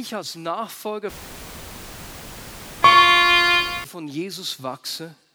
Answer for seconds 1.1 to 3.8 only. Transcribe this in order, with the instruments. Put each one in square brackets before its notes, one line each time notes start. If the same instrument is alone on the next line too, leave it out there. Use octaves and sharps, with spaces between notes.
[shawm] F4 [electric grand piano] C#6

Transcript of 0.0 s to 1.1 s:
ich als Nachfolger